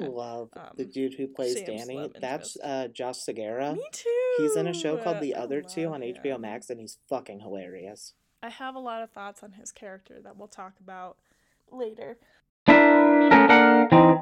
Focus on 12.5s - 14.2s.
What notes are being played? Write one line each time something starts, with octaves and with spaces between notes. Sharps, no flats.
D4 E4 A#4 B4 E5
A3 B3 C#4 A4 A#4
A#3 D4 A4 A#4 F5 F#5
E3 C4 D#4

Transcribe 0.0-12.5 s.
dead. love the Um, dude who plays Sam's Danny. That's uh, Josh Segarra. me too He's in a show called The Other Two on HBO him. Max, and he's fucking hilarious. I have a lot of thoughts on his character that we'll talk about later.